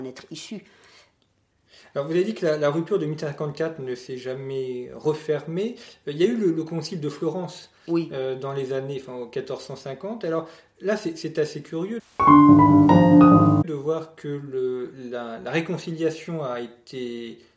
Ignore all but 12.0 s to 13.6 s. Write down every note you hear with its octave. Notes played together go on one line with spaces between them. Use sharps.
C#6
D3 C6
G#1
B5
G2
F3 A#5
D3
D#6
G#1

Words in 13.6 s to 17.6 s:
de voir que le, la, réconciliation a été